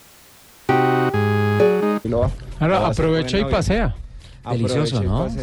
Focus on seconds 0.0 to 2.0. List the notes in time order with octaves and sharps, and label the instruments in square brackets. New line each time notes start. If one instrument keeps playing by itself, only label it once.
[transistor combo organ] C3 D#4 F#4 [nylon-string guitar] G4
[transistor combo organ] G#2 G#4
[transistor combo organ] F#3 [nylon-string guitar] G#4 D5
[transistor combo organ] G#3 D#4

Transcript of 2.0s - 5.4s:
y lo bajo. Ahora, Ah, aprovecha y pasea. Delicioso, ¿no? pasea.